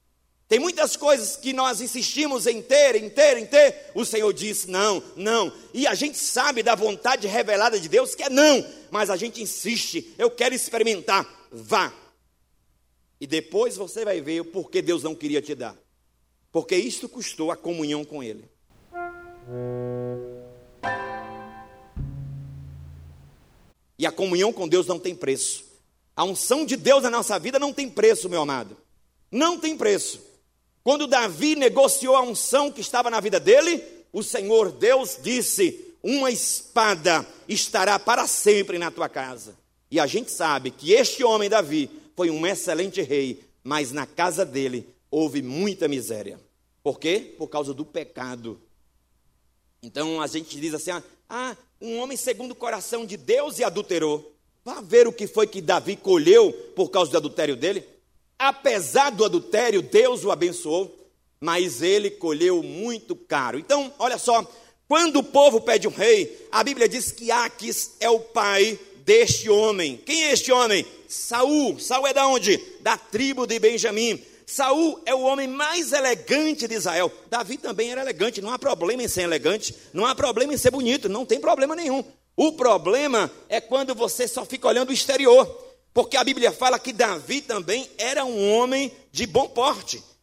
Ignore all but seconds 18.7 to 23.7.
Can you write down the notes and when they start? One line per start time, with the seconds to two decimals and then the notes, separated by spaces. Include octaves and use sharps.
18.93 F4
19.43 B2
20.83 A2 G4 C5 F5 G5 B5 G6 A6
21.96 E2 C#3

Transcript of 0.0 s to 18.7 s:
Tem muitas coisas que nós insistimos em ter, em ter, em ter. O Senhor disse não, não. E a gente sabe da vontade revelada de Deus que é não, mas a gente insiste. Eu quero experimentar. Vá. E depois você vai ver o porquê Deus não queria te dar. Porque isto custou a comunhão com Ele.